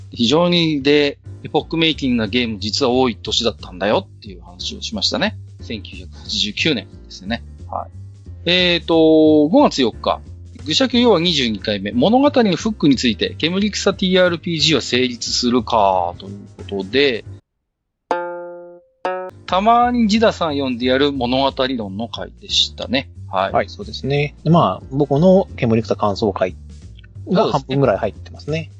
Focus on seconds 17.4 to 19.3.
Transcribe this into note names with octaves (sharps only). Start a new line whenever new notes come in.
F3
F#3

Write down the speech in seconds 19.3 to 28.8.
たまにジダさん読んでやる物語論の回でしたね。はい。はい、そうですね。まあ、僕の煙草感想会が半分ぐらい入ってますね。